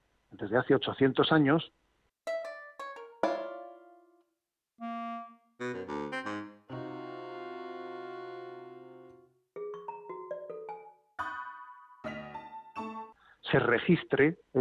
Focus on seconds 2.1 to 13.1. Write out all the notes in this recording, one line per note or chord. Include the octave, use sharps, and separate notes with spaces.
E5
D5
C#5
A#4
E4 F4 C#5 D5 F5
A#3
B2
F#2
D2
C4
G#2
C3 D#4 F4 F#4
G#4
C#6
A#5
F#4
D5
A4
G#5
B5 C#6 D#6 F#6 G6 A6
D2 D#5 F6 B6 F7
A5
A3 A5 C#6 E7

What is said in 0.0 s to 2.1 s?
desde hace 800 años